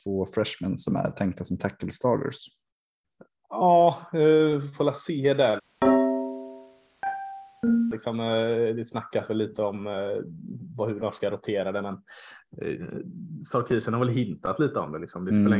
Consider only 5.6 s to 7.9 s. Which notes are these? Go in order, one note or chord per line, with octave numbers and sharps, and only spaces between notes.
C4 G4 C#5 E5 A#5
G5
A#3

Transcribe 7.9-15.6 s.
Liksom, uh, det snackas väl lite om uh, hur de ska rotera det, men Sarkisen har väl hintat lite om det. Liksom. Det spelar mm.